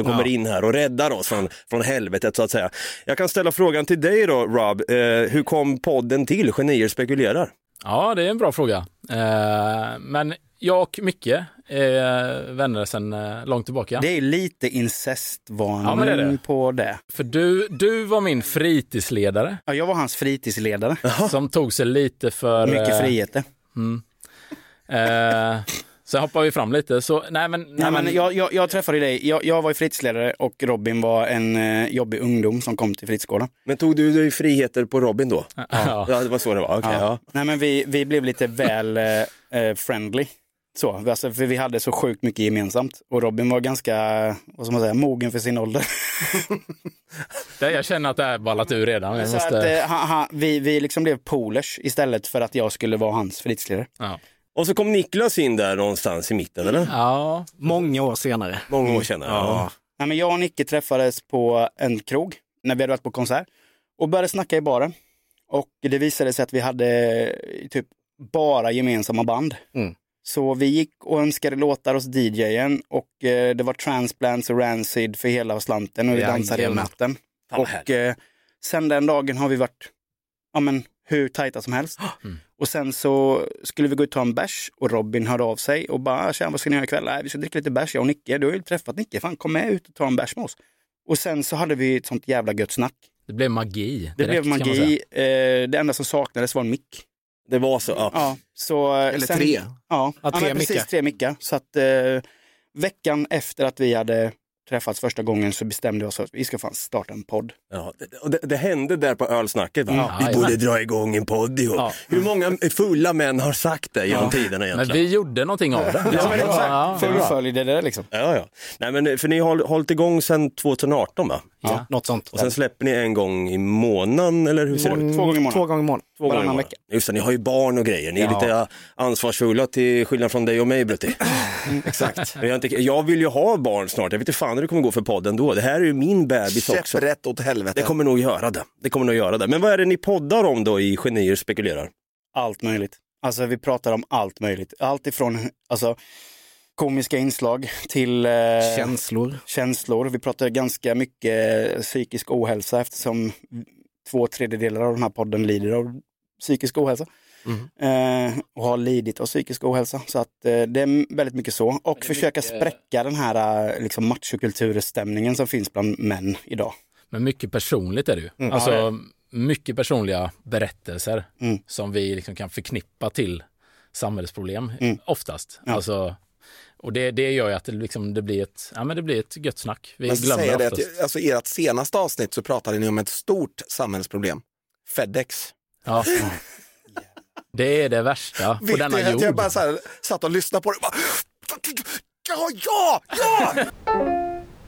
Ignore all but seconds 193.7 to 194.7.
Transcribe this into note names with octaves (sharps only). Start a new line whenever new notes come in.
A4
G3
C#4
F4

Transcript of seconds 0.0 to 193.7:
kommer in här och räddar oss från, från helvetet så att säga. Jag kan ställa frågan till dig då Rob, eh, hur kom podden till Genier spekulerar? Ja, det är en bra fråga. Eh, men jag och Micke är vänner sedan eh, långt tillbaka. Det är lite incestvarning Ja, det det. på det. För du, du var min fritidsledare Ja, jag var hans fritidsledare. som tog sig lite för... Mycket eh, friheter. Eh, sen hoppar vi fram lite. Så, nej, men, Nej, men jag, jag, jag träffade dig, jag, jag var fritidsledare och Robin var en eh, jobbig ungdom som kom till fritidsgården. Men tog du dig friheter på Robin då? ja. Ja, det var så det var. Okej, ja. Nej men vi, vi blev lite väl eh, eh, friendly. Så, alltså, för vi hade så sjukt mycket gemensamt. Och Robin var ganska, vad ska man säga, mogen för sin ålder. Det, jag känner att det här ballat ur redan. Måste, att, eh, ha, ha, vi, vi liksom blev polers istället för att jag skulle vara hans fritidsledare. ja. Och så kom Niklas in där någonstans i mitten, eller? ja, Många år senare. Många år senare. Ja. Nej, men jag och Nicke träffades på en krog när vi hade varit på konsert och började snacka i baren. Och det visade sig att vi hade eh, typ bara gemensamma band. Mm. Så vi gick och önskade låtar hos DJen och eh, det var Transplants och Rancid för hela slanten och vi dansade hela natten. Och eh, sen den dagen har vi varit ja, men, hur tajta som helst. Mm. Och sen så skulle vi gå ut och ta en bärs och Robin hörde av sig och bara, tjena vad ska ni göra ikväll? Nej, vi ska dricka lite bärs, jag och Nicke. Du har ju träffat Nicke, fan kom med ut och ta en bärs med oss. Och sen så hade vi ett sånt jävla gött snack. Det blev magi. Det direkt, blev man säga. magi. Eh, det enda som saknades var en mick. Det var så, ja. Ja, så, eh, Eller sen, tre. Ja, Ja, ja, tre men precis mickar. tre mickar. Så att eh, veckan efter att vi hade träffats första gången så bestämde vi oss för att vi ska fan starta en podd. Ja, det, och det, det hände där på ölsnacket. Va? Ja, vi borde dra igång en podd ihop. Ja. Hur många fulla män har sagt det genom tiderna Men egentligen? vi gjorde någonting av det. Ja, men exakt. Ja, ja. Fullföljde det där liksom. Ja, ja. Nej, men, för ni har hållit igång sedan 2018 va? Ja, något sånt. Och sen släpper ni en gång i månaden eller hur ser det ut? Två gånger i månaden. Två gånger i månaden. Två gånger i månaden. vecka. Just det, ni har ju barn och grejer. Ni är Ja. lite ansvarsfulla till skillnad från dig och mig Brutti. Exakt. Men jag, inte, jag vill ju ha barn snart. Jag vet inte fan hur det kommer gå för podden då. Det här är ju min bebis också. Käpprätt åt helvete. Det kommer nog göra det. Det kommer nog göra det. Men vad är det ni poddar om då i Genier spekulerar? Allt möjligt. Alltså vi pratar om allt möjligt. Allt ifrån alltså, komiska inslag till eh, Känslor. känslor. Vi pratar ganska mycket eh, psykisk ohälsa eftersom två tredjedelar av den här podden lider av psykisk ohälsa. Eh, och har lidit av psykisk ohälsa. Så att eh, det är väldigt mycket så. Och försöka spräcka den här eh, liksom machokulturstämningen som finns bland män idag. Men mycket personligt är det ju. Alltså, mycket personliga berättelser Mm. som vi liksom kan förknippa till samhällsproblem Mm. oftast. Ja. Alltså, och det, det gör ju att det, liksom, det, blir ett, ja, men det blir ett gött snack. Vi glömmer säger det oftast. att, alltså, I ert senaste avsnitt så pratade ni om ett stort samhällsproblem. Fedex. Ja. Det är det värsta på Vet denna jord. jag bara så här, satt och lyssnade på det bara, Ja, ja, ja!